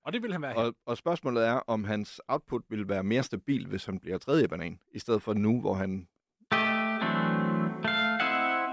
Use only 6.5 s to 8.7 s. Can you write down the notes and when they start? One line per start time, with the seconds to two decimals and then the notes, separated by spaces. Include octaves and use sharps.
6.52 A3 G4 D#5
7.01 E3 F#3 A3 C4 D4
7.85 A3 F5
8.20 C4 E4 D#5 E5 F#5